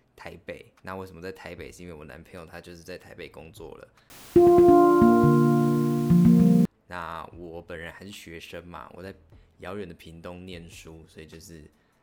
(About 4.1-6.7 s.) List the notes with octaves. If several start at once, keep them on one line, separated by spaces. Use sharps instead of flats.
F4
F4
F4
D4
A#3
D3
F3
A#3
G3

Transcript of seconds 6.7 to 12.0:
那我本人还是学生嘛，我在遥远的屏东念书，所以就是